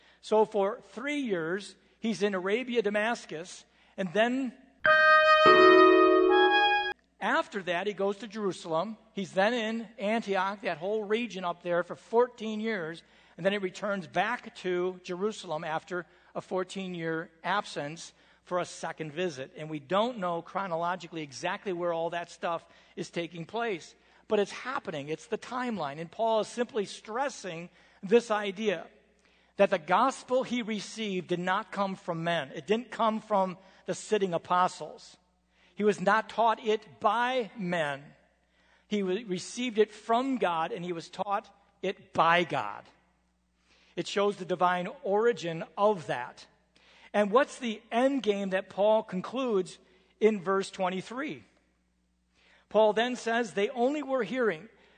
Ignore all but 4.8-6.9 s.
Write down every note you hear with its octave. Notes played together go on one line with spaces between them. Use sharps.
D#5 G6
E4 F#4 A4
G#5
G#5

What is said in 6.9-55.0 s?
after that, he goes to Jerusalem. He's then in Antioch, that whole region up there, for 14 years. And then he returns back to Jerusalem after a 14 year absence for a second visit. And we don't know chronologically exactly where all that stuff is taking place. But it's happening, it's the timeline. And Paul is simply stressing this idea that the gospel he received did not come from men, it didn't come from the sitting apostles. He was not taught it by men. He received it from God and he was taught it by God. It shows the divine origin of that. And what's the end game that Paul concludes in verse 23? Paul then says, They only were hearing.